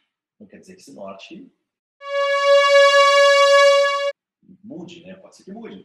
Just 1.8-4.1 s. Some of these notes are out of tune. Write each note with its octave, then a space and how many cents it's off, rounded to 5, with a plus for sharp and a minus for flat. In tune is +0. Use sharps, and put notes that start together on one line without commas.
C#5 +25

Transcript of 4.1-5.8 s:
mude, né? Pode ser que mude.